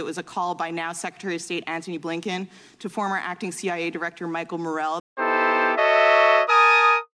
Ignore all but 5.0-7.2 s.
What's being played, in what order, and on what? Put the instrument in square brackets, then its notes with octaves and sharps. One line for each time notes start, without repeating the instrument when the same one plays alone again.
[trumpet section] B3 D#4 E4 G4 A4 C5
F#4 A4 C#5 D#5 E5
A#4 G#5 A5 D#6